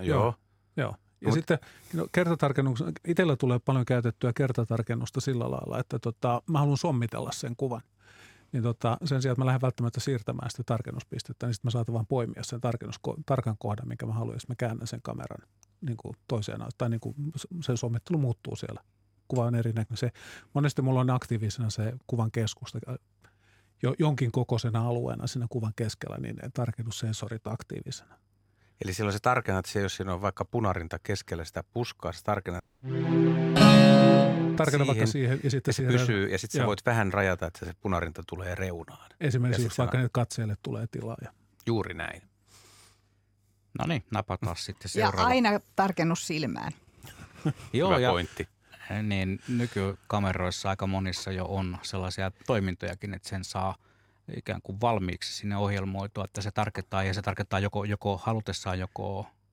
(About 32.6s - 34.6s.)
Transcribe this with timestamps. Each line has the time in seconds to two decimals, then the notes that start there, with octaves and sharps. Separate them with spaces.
32.81 C3 E3
33.56 C#3 G#3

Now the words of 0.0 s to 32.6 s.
Joo. Joo. Joo. Ja Mut. sitten no, kertatarkennuksen, itsellä tulee paljon käytettyä kertatarkennusta sillä lailla, että tota, mä haluan sommitella sen kuvan. Niin tota, sen sijaan, että mä lähden välttämättä siirtämään sitä tarkennuspistettä, niin sitten mä saatan vaan poimia sen tarkennus, tarkan kohdan, minkä mä haluan, ja mä käännän sen kameran niin kuin toiseen, tai niin kuin sen sommittelu muuttuu siellä. Kuva on erinäköinen. Se, monesti mulla on aktiivisena se kuvan keskusta, jo, jonkin kokoisena alueena siinä kuvan keskellä, niin tarkennussensorit aktiivisena. Eli silloin se tarkennat se, jos siinä on vaikka punarinta keskellä sitä puskaa, se tarkennat